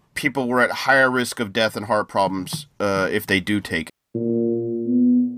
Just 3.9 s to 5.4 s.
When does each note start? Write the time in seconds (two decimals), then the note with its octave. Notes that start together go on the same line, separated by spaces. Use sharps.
4.15 A#2
4.86 B3